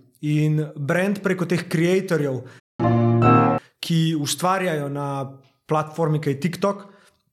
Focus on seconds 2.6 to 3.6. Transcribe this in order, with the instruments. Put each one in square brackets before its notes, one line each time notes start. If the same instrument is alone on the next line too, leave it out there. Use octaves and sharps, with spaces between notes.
[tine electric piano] A#2 F4 [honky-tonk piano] E3 D4
[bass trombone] D#2 [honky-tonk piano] D#3 C4 [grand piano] F#5 E6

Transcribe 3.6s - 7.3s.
ki ustvarjajo na platformi, ki je TikTok